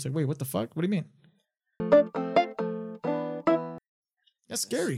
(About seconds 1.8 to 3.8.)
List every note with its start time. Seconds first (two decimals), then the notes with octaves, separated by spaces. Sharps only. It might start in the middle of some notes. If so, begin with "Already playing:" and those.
Already playing: F3 A3
1.92 D4 D5
2.15 F3 A3 C4
2.36 F4 F5
2.59 F3 A3
3.04 E3 B3 D4
3.47 E3 B3 D4 E4 E5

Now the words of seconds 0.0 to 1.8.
It's like, wait, what the fuck? What do you mean?